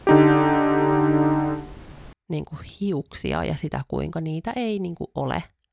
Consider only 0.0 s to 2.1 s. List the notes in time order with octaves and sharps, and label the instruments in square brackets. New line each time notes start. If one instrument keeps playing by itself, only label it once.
[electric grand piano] D3 D#4 G4